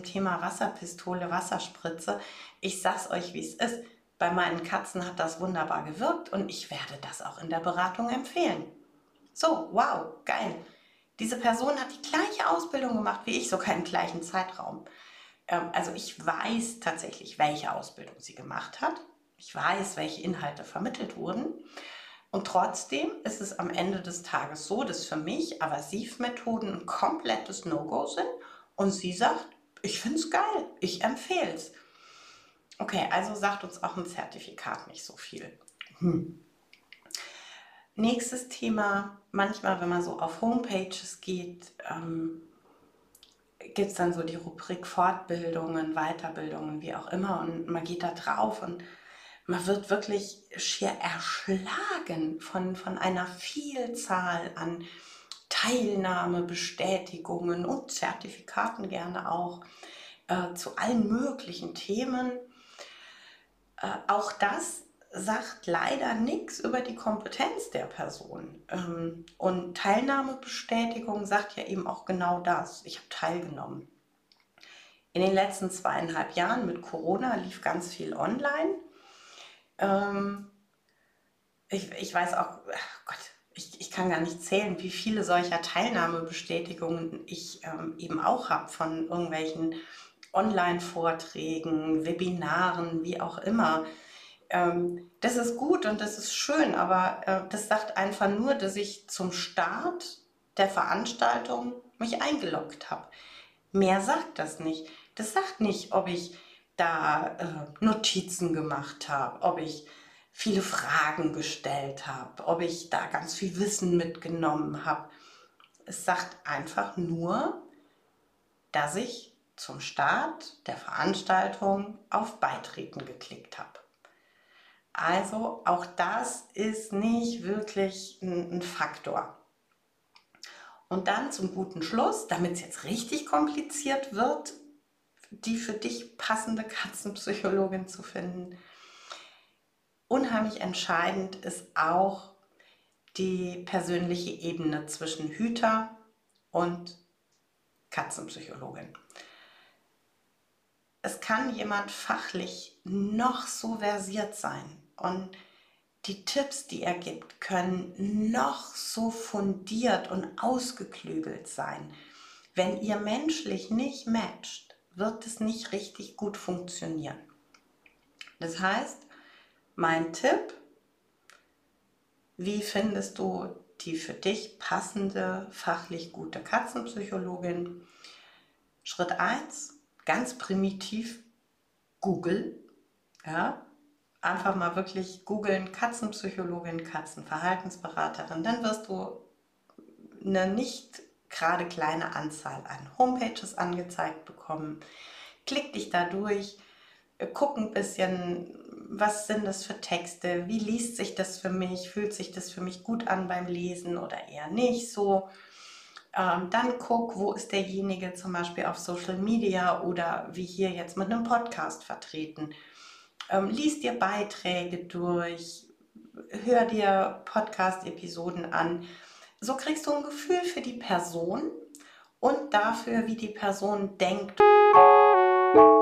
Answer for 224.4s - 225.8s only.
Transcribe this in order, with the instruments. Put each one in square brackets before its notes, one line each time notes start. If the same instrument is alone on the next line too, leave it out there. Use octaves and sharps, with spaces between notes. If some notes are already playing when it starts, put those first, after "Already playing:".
Already playing: [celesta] F#4 [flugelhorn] G#4
[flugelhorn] G#4 [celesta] C#5 F#5 A5 C#6
[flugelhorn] F#4
[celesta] D#4 A4 E5 G#5 C#6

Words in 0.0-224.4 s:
Thema Wasserpistole, Wasserspritze. Ich sag's euch, wie es ist. Bei meinen Katzen hat das wunderbar gewirkt und ich werde das auch in der Beratung empfehlen. So, wow, geil. Diese Person hat die gleiche Ausbildung gemacht wie ich, sogar im gleichen Zeitraum. Ähm, also ich weiß tatsächlich, welche Ausbildung sie gemacht hat. Ich weiß, welche Inhalte vermittelt wurden. Und trotzdem ist es am Ende des Tages so, dass für mich Aversivmethoden ein komplettes No-Go sind. Und sie sagt, ich finde es geil, ich empfehle es. Okay, also sagt uns auch ein Zertifikat nicht so viel. Hm. Nächstes Thema, manchmal, wenn man so auf Homepages geht, ähm, gibt es dann so die Rubrik Fortbildungen, Weiterbildungen, wie auch immer. Und man geht da drauf und man wird wirklich schier erschlagen von, von einer Vielzahl an Teilnahmebestätigungen und Zertifikaten gerne auch äh, zu allen möglichen Themen. Äh, auch das sagt leider nichts über die Kompetenz der Person. Ähm, und Teilnahmebestätigung sagt ja eben auch genau das. Ich habe teilgenommen. In den letzten zweieinhalb Jahren mit Corona lief ganz viel online. Ähm, ich, ich weiß auch, Gott, ich, ich kann gar nicht zählen, wie viele solcher Teilnahmebestätigungen ich ähm, eben auch habe von irgendwelchen Online-Vorträgen, Webinaren, wie auch immer ähm, das ist gut und das ist schön, aber äh, das sagt einfach nur, dass ich zum Start der Veranstaltung mich eingeloggt habe. Mehr sagt das nicht. Das sagt nicht, ob ich da äh, Notizen gemacht habe, ob ich viele Fragen gestellt habe, ob ich da ganz viel Wissen mitgenommen habe. Es sagt einfach nur, dass ich zum Start der Veranstaltung auf Beitreten geklickt habe. Also auch das ist nicht wirklich ein, ein Faktor. Und dann zum guten Schluss, damit es jetzt richtig kompliziert wird, die für dich passende Katzenpsychologin zu finden. Unheimlich entscheidend ist auch, die persönliche Ebene zwischen Hüter und Katzenpsychologin. Es kann jemand fachlich noch so versiert sein und die Tipps, die er gibt, können noch so fundiert und ausgeklügelt sein. Wenn ihr menschlich nicht matcht, wird es nicht richtig gut funktionieren. Das heißt, mein Tipp, wie findest du die für dich passende, fachlich gute Katzenpsychologin? Schritt 1, ganz primitiv, Google. Ja, einfach mal wirklich googeln, Katzenpsychologin, Katzenverhaltensberaterin, dann wirst du eine nicht gerade kleine Anzahl an Homepages angezeigt bekommen. Klick dich da durch, guck ein bisschen, was sind das für Texte, wie liest sich das für mich, fühlt sich das für mich gut an beim Lesen oder eher nicht so. Ähm, dann guck, wo ist derjenige zum Beispiel auf Social Media oder wie hier jetzt mit einem Podcast vertreten ähm, lies dir Beiträge durch, hör dir Podcast-Episoden an. So kriegst du ein Gefühl für die Person und dafür, wie die Person denkt